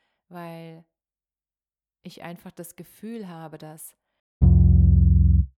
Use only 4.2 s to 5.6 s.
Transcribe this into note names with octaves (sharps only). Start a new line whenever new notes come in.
C2 F2